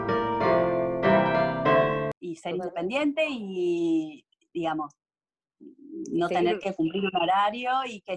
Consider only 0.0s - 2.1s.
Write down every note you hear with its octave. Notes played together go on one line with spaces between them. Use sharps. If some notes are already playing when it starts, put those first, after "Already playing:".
Already playing: A2 G3 A#3 G4
A#4 D5
C3 F3 A3 D5 F5
C3 E3 G3 A#3 E5 G5
G5
D5 F5
D3 A3 C5 E5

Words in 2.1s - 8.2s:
y ser independiente y, digamos, no tener que cumplir un horario y que